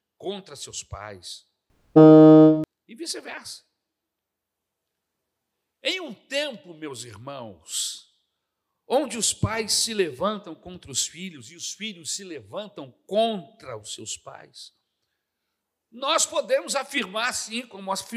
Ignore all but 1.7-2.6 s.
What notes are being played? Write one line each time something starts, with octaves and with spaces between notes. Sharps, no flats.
D#3